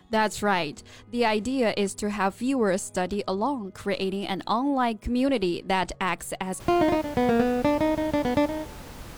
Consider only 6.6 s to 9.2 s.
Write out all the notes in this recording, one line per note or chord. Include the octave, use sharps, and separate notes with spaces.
F4
D#4
F4
D#4
D4
B3
A#3
B3
D4
D#4
D#4
D4
B3
D4
D#4